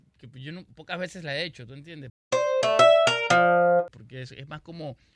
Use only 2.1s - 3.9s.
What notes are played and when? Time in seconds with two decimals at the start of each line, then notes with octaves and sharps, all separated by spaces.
2.32 C5
2.63 A3
2.79 E5
3.07 A#4
3.30 F3